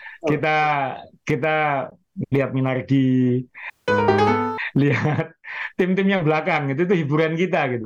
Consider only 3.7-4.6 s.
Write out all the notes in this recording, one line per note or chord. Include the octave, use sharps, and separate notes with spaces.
G#2 B4
A#4
G#2 G4
G#4
B3 A4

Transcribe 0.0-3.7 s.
Kita kita lihat Minardi,